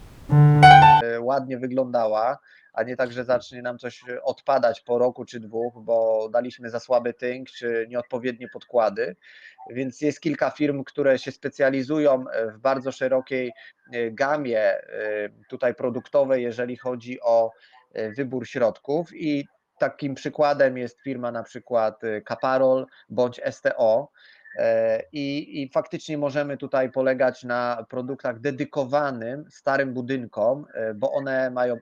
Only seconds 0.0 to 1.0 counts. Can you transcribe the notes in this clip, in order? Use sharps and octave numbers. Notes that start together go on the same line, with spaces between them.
D3
F#5
G5
A5